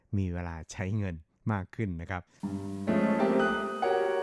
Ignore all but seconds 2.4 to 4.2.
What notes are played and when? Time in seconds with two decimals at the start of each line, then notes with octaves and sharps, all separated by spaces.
2.43 G2
2.87 F3 G#3 A3 C#4
3.19 A3 A#3 C4 G4
3.39 D#6 F#6
3.82 F#4 G4 A#4 C#5 F#5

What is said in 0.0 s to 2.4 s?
มีเวลาใช้เงินมากขึ้นนะครับ